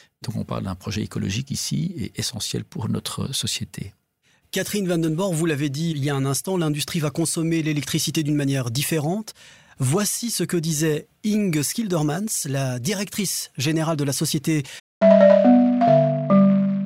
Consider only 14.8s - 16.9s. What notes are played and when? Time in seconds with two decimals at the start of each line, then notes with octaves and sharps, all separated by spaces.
15.01 G3 E5
15.11 D#5
15.21 D5
15.30 D#5
15.45 B3
15.81 F5
15.87 D3 E5
16.30 G3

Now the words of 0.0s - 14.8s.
Donc on parle d'un projet écologique ici et essentiel pour notre société. Catherine Vandenborg, vous l'avez dit il y a un instant, l'industrie va consommer l'électricité d'une manière différente. Voici ce que disait Inge Skildermans, la directrice générale de la société